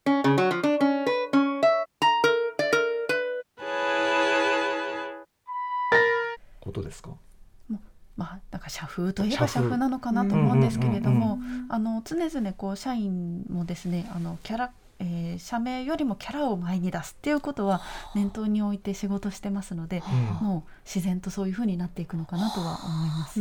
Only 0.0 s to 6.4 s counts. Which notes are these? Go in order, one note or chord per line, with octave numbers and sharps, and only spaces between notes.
C#4
C#3
F#3
F3
D4
C#4
B4
C#4
E5
A#5
A#4
D5
A#4
B4
E4 G#4 B4 C#5 A5
B5
A#4 A6 A#6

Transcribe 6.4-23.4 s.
ことですか？まあなんか社風といえば社風。なのかなと思うんですけれども、あの常々こう社員もですねあのキャラえー社名よりもキャラを前に出すっていうことは念頭に置いて仕事してますので、うん。もう自然とそういう風になっていくのかなとは思います。